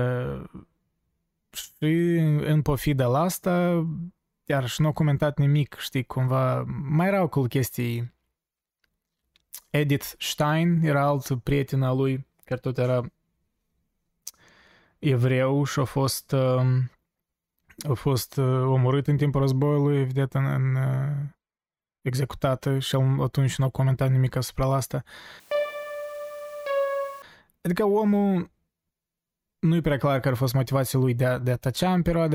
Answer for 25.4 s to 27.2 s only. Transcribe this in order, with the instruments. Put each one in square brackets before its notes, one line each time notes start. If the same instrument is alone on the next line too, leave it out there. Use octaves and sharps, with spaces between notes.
[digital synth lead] D5
C#5